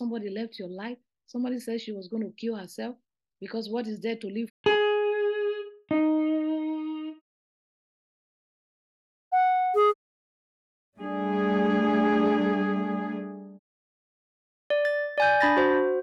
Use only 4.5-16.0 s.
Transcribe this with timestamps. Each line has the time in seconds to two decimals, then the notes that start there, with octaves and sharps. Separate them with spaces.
4.66 G#4
5.91 D#4
9.32 F#5
9.75 G#4
10.98 G3 A3 D4 G#4
14.70 D5
14.85 A6
15.18 D5 G#5 G6
15.41 D4 B5 A6 A#6
15.57 F#4 C5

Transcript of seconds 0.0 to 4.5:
somebody left your life. Somebody said she was going to kill herself because what is there to live